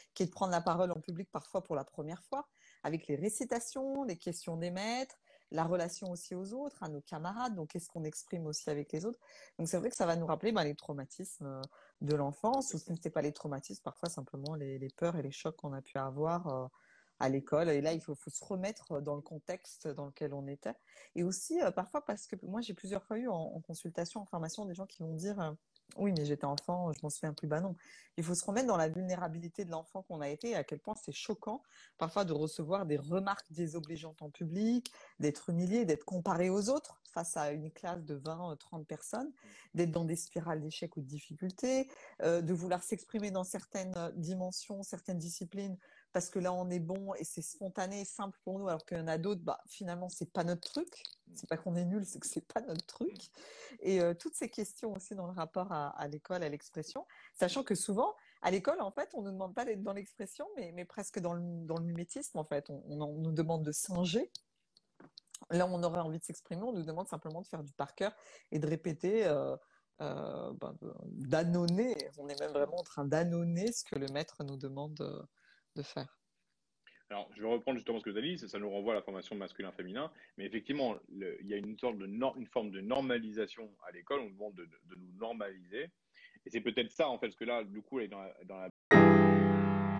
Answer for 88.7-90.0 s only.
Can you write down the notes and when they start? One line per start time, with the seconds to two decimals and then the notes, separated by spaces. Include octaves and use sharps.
88.91 G2 E3 G4 G#4 A#6